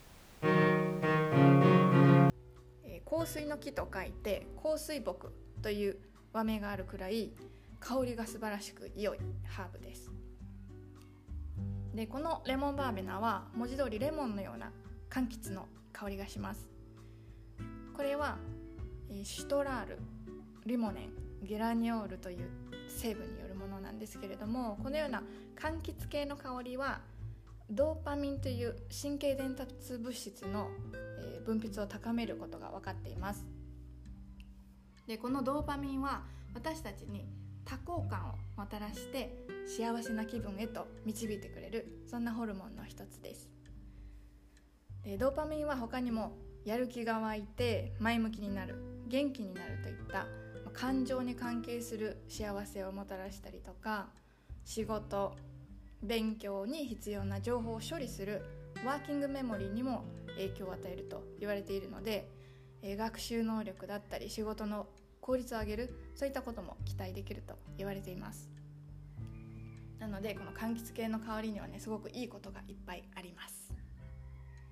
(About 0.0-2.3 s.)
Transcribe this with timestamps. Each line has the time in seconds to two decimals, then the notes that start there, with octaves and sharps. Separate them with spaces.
0.42 D#3 F#3
1.02 D#3
1.32 C#3 F3
1.61 D#3 F#3
1.91 C#3 F3